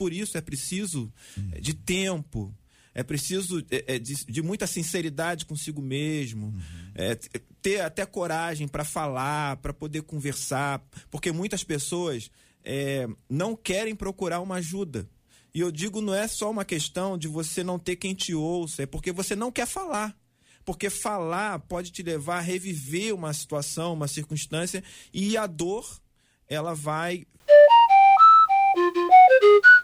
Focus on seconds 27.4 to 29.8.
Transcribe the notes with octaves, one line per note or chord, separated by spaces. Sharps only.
D5
A#5
G5
E6
G5
F4
F4
F#5
C5
G#4
F#6